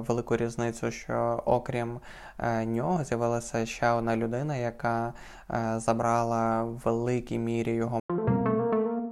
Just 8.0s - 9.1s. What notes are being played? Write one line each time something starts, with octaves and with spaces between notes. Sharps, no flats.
F3
A3
B2 G3 A#3 C4
A3
A#3
A3
A#3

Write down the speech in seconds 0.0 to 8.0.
велику різницю, що окрім е, нього з'явилася ще одна людина, яка забрала в великій мірі його